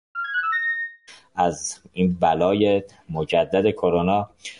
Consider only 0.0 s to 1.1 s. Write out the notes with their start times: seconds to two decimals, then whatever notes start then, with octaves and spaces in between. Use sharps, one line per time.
0.15 F6
0.24 G#6
0.33 F#6
0.43 E6
0.52 A#6